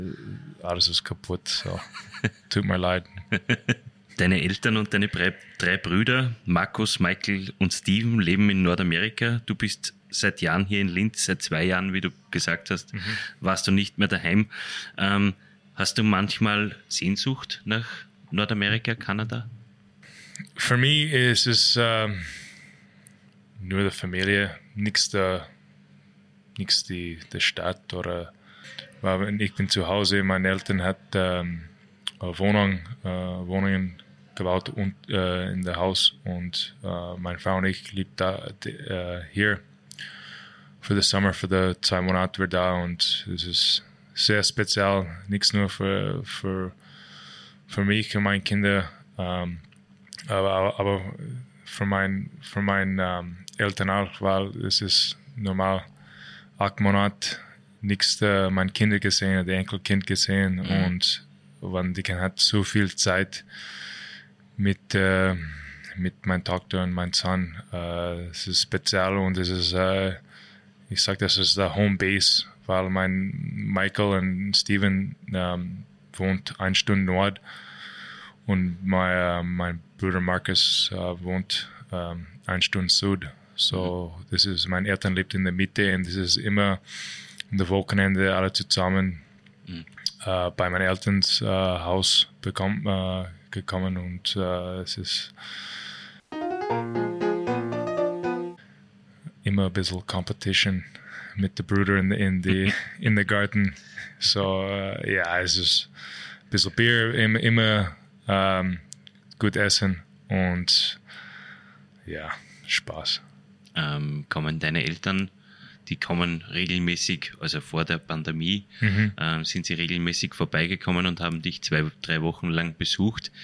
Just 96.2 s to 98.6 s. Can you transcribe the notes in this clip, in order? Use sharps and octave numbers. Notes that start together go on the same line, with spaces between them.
D#4
F4
F#4
G#4
A#2 A#3 A#4
F3 G#3 G#4
F3 G#3 G#4
A#2 B3 B4
F3 D4 D5
D#5
F3 D4 D5
F3 B3 B4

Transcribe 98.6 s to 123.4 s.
immer ein bisschen Competition mit den Brüdern in, in, in the Garten. So, äh, ja, es ist ein bisschen Bier, immer, immer ähm, gut essen und ja, Spaß. Ähm, kommen deine Eltern, die kommen regelmäßig, also vor der Pandemie, mhm. ähm, sind sie regelmäßig vorbeigekommen und haben dich zwei, drei Wochen lang besucht.